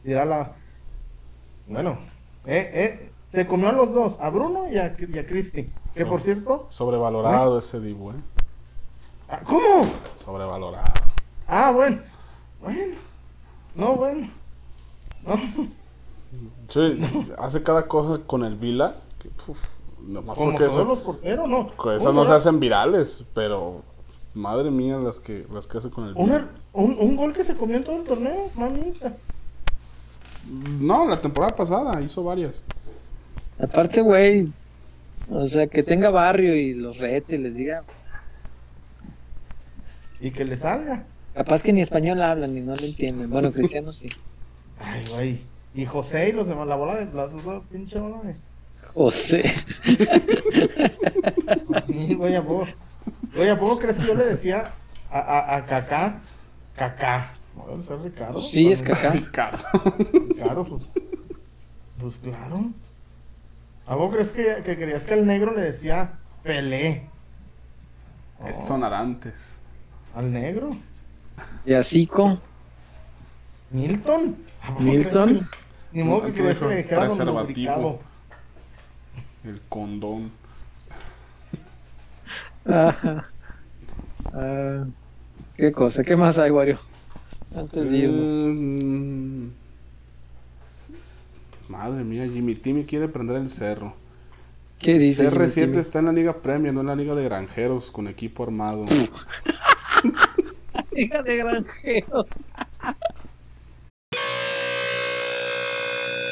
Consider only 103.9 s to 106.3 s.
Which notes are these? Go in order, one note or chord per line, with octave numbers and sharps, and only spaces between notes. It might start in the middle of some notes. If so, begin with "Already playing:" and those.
B4 C#5